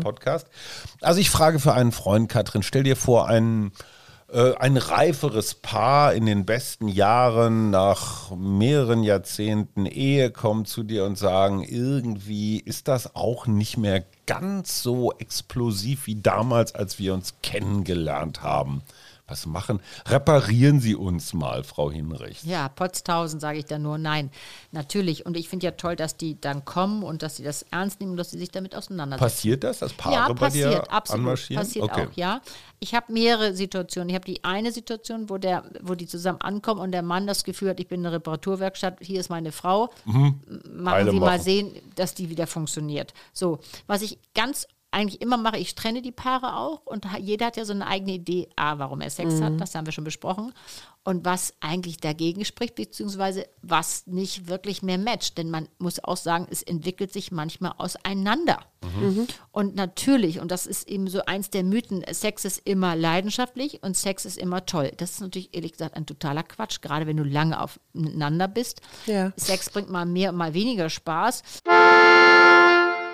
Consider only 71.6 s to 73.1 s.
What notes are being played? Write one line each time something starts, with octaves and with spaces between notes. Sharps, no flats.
F4 A4